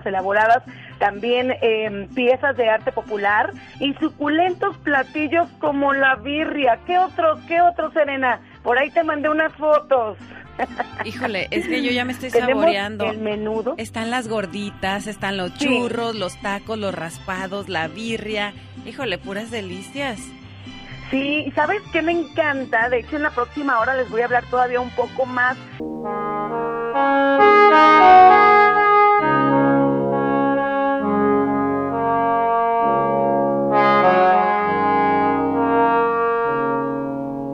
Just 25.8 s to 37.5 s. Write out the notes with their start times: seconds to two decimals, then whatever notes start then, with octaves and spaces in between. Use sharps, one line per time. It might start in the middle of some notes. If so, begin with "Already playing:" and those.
Already playing: D#2 D#3
26.04 G#3
26.49 A#3
26.94 C#4
27.39 D#2 D#3 G#4
27.70 D#4
28.00 F#4
28.30 G#4
28.76 G#4
29.20 C#2 C#3 D#4
29.51 C#4
30.11 C#4
30.56 C#4
31.00 F#2 C#3 G#3
31.46 G#3
31.91 A#3
32.82 C#2 C#3
33.72 G#3
34.02 F#3
34.33 G#3
34.62 F#2 D#3
35.53 A#3
36.44 D#2 C#3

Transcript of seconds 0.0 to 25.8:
elaboradas, también eh, piezas de arte popular y suculentos platillos como la birria. ¿Qué otros, qué otros, Serena? Por ahí te mandé unas fotos. Híjole, es que yo ya me estoy saboreando. el menudo. Están las gorditas, están los Sí. churros, los tacos, los raspados, la birria. Híjole, puras delicias. Sí, ¿y ¿sabes qué me encanta? De hecho, en la próxima hora les voy a hablar todavía un poco más,